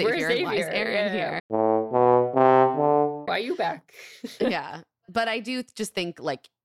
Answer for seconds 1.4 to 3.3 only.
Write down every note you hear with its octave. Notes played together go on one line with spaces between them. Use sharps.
A2
B2
C3
D3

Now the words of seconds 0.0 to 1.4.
Where's and Why is Aaron Yeah, here?